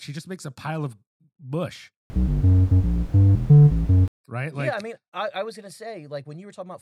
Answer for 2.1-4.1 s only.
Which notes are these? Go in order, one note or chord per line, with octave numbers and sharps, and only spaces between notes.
B1
G1
F#2
F#2
A#1
G2
E1
D3
A1
F#2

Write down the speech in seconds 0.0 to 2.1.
She just makes a pile of bush,